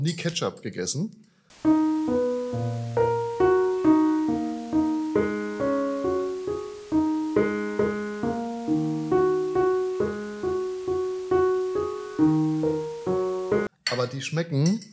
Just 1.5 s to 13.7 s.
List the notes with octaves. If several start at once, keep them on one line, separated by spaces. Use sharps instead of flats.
D#4
B3
A#2
A#4
F#4
D#4
A#3
D#4
G#3
C#4
F#4
G#4
D#4
G#3
G#3
A#3
D#3
F#4
F#4
G#3
F#4
F#4
F#4
G#4
D#3
A#4
F#3
G#3